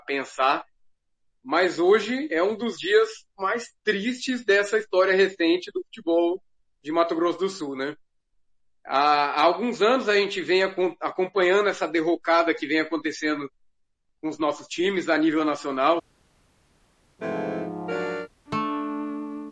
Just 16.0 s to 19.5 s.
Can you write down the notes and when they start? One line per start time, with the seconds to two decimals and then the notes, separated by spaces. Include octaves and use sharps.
17.21 G#2 C3 E3 F3 A3 E4
17.88 F#3 D4 F#4 A#4
18.52 A3 D4